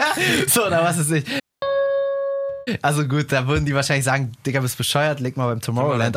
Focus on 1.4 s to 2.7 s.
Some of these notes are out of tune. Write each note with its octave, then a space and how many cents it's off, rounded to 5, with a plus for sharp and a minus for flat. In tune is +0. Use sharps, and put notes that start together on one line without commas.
C#5 -5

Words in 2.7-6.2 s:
Also gut, da würden die wahrscheinlich sagen, Digga, bist bescheuert, leg mal beim Tomorrowland, Tomorrowland